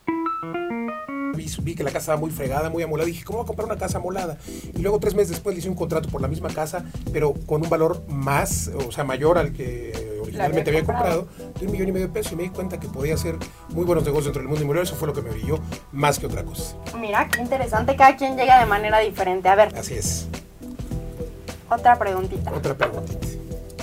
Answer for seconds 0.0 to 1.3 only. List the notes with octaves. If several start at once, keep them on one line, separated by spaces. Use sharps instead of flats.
E4
E6
E3
F4
A#3
D#5
C#4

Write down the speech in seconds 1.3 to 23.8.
Vi, vi que la casa estaba muy fregada, muy amolada. Dije, ¿cómo voy a comprar una casa amolada? Y luego tres meses después le hice un contrato por la misma casa, pero con un valor más, o sea, mayor al que originalmente había comprado, de un millón y medio de pesos y me di cuenta que podía hacer muy buenos negocios dentro del mundo inmobiliario. Eso fue lo que me brilló más que otra cosa. Mira, qué interesante. Cada quien llega de manera diferente. A ver. Así es. Otra preguntita. Otra preguntita.